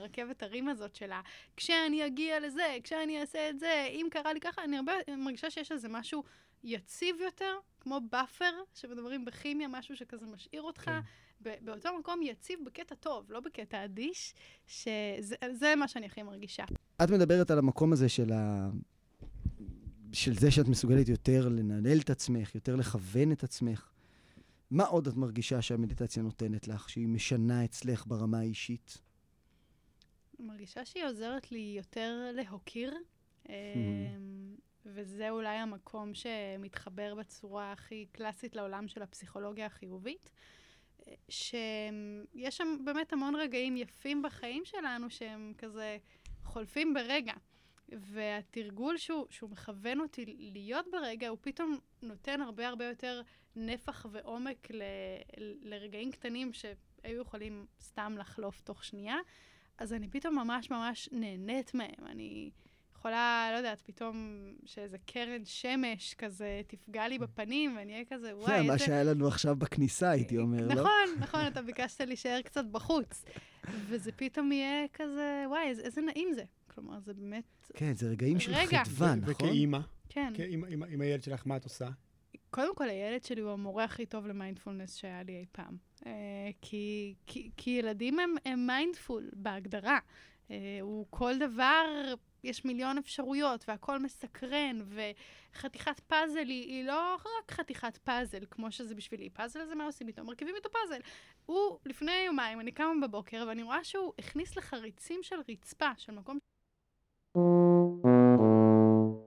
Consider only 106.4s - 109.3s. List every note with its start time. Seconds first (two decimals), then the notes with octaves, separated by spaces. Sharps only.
107.36 F3
108.05 B2
108.38 A2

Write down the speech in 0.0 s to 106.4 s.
הרכבת הרים הזאת שלה, כשאני אגיע לזה, כשאני אעשה את זה, אם קרה לי ככה, אני הרבה מרגישה שיש איזה משהו יציב יותר, כמו buffer, שמדברים בכימיה, משהו שכזה משאיר אותך כן. ב- באותו מקום יציב בקטע טוב, לא בקטע אדיש, שזה זה מה שאני הכי מרגישה. את מדברת על המקום הזה של, ה... של זה שאת מסוגלת יותר לנהל את עצמך, יותר לכוון את עצמך. מה עוד את מרגישה שהמדיטציה נותנת לך, שהיא משנה אצלך ברמה האישית? מרגישה שהיא עוזרת לי יותר להוקיר, אמ, וזה אולי המקום שמתחבר בצורה הכי קלאסית לעולם של הפסיכולוגיה החיובית, שיש שם באמת המון רגעים יפים בחיים שלנו שהם כזה חולפים ברגע. והתרגול שהוא, שהוא מכוון אותי להיות ברגע, הוא פתאום נותן הרבה הרבה יותר נפח ועומק ל, לרגעים קטנים שהיו יכולים סתם לחלוף תוך שנייה. אז אני פתאום ממש ממש נהנית מהם. אני יכולה, לא יודעת, פתאום שאיזה קרן שמש כזה תפגע לי בפנים, ואני אהיה כזה, וואי, זה איזה... מה שהיה לנו עכשיו בכניסה, הייתי אומר, לא? נכון, נכון, אתה ביקשת להישאר קצת בחוץ. וזה פתאום יהיה כזה, וואי, איזה, נעים זה. כלומר, זה באמת, כן, זה רגעים של. חדווה, נכון? וכאימא, כן. עם- הילד שלך, מה את עושה? קודם כל, הילד שלי הוא המורה הכי טוב למיינדפולנס שהיה לי אי פעם. Uh, כי, כי, כי ילדים הם, הם mindful בהגדרה. Uh, הוא כל דבר, יש מיליון אפשרויות, והכל מסקרן, וחתיכת פאזל היא, היא לא רק חתיכת פאזל, כמו שזה בשבילי. פאזל זה מה עושים איתו? מרכיבים איתו פאזל. הוא, לפני יומיים, אני קמה בבוקר, ואני רואה שהוא הכניס לחריצים של רצפה, של מקום